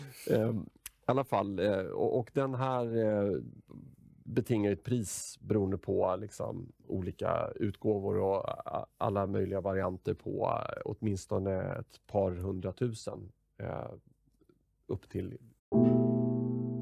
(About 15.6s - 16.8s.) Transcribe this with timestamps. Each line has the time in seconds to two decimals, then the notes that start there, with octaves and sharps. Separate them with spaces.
15.72 B2 A3 E4 G4